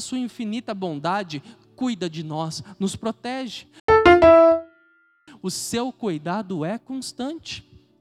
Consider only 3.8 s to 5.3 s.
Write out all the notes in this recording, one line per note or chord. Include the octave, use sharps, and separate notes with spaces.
A4
F4
E4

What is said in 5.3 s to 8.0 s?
O seu cuidado é constante.